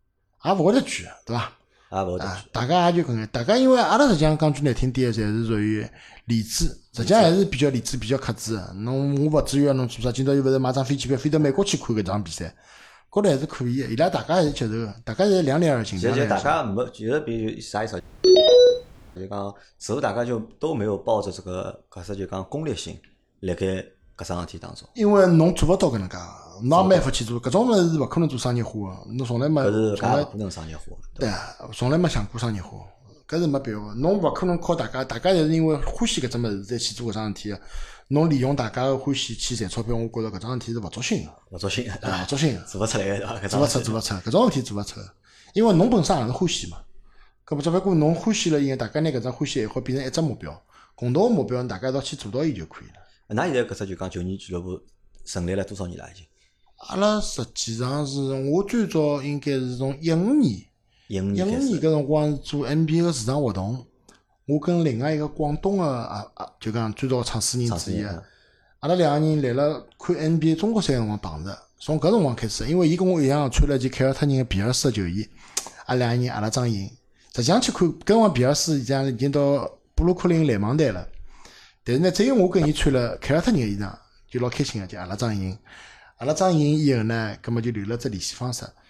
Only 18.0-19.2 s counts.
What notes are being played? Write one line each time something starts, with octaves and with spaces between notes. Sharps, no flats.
F#4
D#5
B4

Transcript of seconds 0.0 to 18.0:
也勿会得贵，对伐？也勿会得啊，大家也就搿眼，大家因为阿拉实际上讲句难听点，侪是属于理智，实际上还是比较理智、比较克制个。侬我勿至于要侬做啥，今朝又勿是买张飞机票飞到美国去看搿场比赛，觉着还是可以个。伊拉大家还是接受个，大家侪量力而行。其实大家没，其实比如啥意思啊？